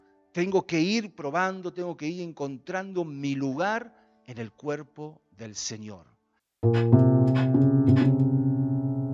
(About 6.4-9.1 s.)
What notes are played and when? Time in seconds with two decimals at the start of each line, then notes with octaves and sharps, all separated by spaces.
6.63 A#2
6.92 C3
7.54 C#3
7.88 C3
8.02 C#3